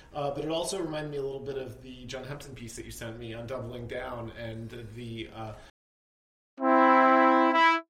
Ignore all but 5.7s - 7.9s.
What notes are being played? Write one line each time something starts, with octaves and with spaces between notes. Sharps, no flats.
C4 E4
E4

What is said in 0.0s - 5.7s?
Uh, but it also reminded me a little bit of the John Hempton piece that you sent me on doubling down and the uh,